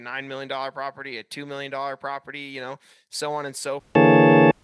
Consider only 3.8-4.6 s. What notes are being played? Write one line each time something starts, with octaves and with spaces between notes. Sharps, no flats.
D3 E3 A#3 G#4 C#5 A5